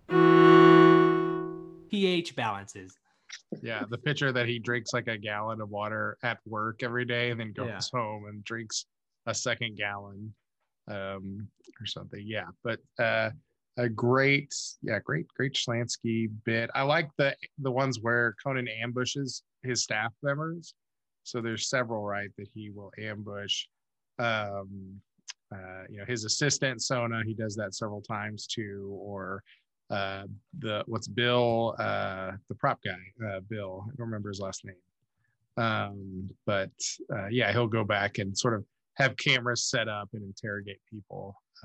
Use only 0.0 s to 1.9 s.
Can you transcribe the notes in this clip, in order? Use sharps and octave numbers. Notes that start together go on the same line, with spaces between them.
E3 F#4